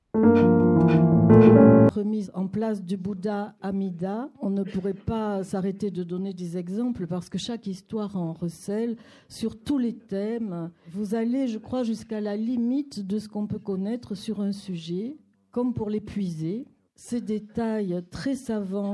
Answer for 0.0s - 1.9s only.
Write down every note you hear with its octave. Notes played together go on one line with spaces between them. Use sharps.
A3
G2 A#3
F3
F3
E3
E3
A2
A#2 A3
G3
C#4
A#2